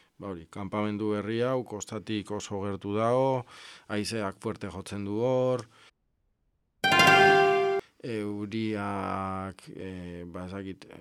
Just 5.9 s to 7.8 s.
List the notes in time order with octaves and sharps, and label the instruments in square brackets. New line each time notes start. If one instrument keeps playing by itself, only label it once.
[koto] G5
F4
F5
G4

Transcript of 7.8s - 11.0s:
euriak, e, ba ezakit,